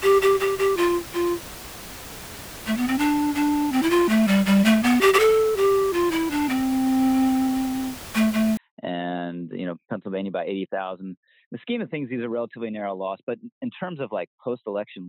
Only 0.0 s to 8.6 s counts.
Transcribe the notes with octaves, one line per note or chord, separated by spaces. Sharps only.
G4
G4
G4
G4
F4
F4
A3
B3
C4
D4
D4
C4
E4
F4
A3
G3
G3
A3
B3
G4
G4
A4
G4
F4
E4
D4
C4
A3
A3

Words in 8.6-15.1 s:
and you know Pennsylvania by 80,000. The scheme of things, these are relatively narrow loss, but in terms of like post-election